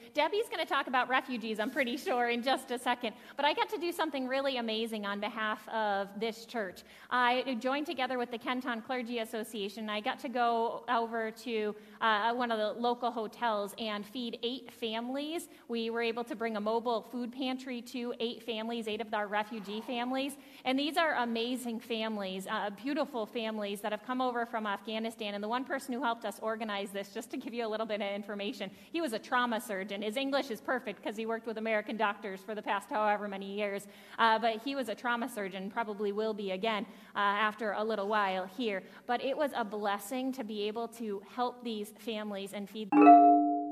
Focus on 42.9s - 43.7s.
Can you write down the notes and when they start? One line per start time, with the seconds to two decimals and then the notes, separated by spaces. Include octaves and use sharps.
42.92 D4
42.97 G#4
43.01 A#4
43.06 F5